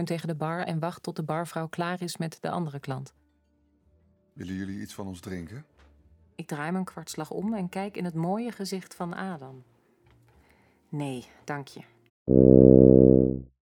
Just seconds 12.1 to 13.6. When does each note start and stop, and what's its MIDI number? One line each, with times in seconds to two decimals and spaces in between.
12.29 13.38 36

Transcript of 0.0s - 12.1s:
tegen de bar en wacht tot de barvrouw klaar is met de andere klant. Willen jullie iets van ons drinken? Ik draai een kwartslag om en kijk in het mooie gezicht van Adam. Nee, dank je.